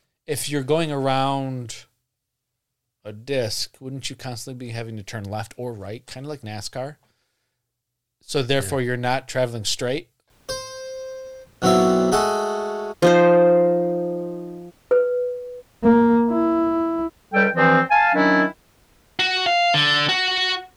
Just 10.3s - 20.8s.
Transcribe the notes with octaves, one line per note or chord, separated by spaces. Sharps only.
C5
B1 B2 F#3 C4 E4 E5
G#3 A3 F#4 G#4 A4
F3 D#4 C5
B4
A#3
E4
C#2 G3 A4 G5
G2 E3 F3 C4
F5 G#5 A5
D#3 F#3 C#4 D4 E4
F#4
F5
D3
F#4